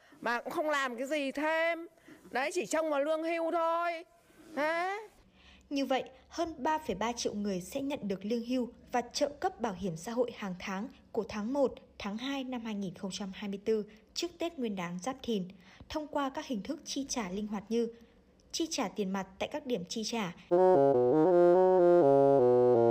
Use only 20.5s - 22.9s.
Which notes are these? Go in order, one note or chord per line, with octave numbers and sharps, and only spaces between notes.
F3
F#3
C#3
B2
D#3
F#3
F3
F#3
F3
C#3
B2
A#2